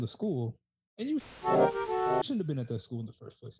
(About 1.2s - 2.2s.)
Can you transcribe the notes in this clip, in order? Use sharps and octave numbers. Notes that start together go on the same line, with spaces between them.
D2 C3 D#3 F#3 F#4 A4
G4 A#4
G4 A#4
F#4 A4
C3 D#3